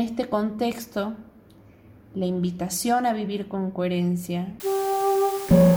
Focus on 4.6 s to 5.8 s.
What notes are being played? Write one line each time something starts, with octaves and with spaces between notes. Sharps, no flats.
G4
F3 G3 A#3 C#5